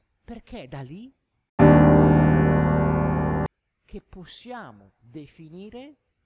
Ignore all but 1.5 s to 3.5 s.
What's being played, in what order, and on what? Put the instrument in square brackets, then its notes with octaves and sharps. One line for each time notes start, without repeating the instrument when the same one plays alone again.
[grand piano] D#1 G#1 D#2 D4